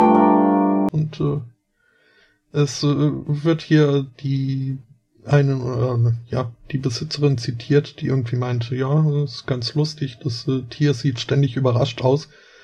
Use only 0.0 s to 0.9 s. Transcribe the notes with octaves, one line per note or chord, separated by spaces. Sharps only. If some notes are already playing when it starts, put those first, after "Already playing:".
Already playing: G2 F3 A3 D4 G5 A#5
A#4 D5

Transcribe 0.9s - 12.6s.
Und äh, es äh, wird hier die eine äh, ja die Besitzerin zitiert, die irgendwie meinte, ja, das ist ganz lustig, das äh, Tier sieht ständig überrascht aus